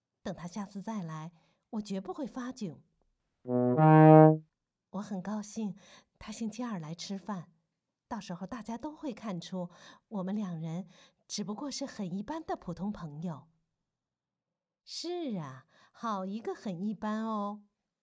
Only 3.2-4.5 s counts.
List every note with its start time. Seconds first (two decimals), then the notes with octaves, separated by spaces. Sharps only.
3.47 B2
3.76 D#3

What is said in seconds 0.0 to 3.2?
等他下次再来，我绝不会发窘。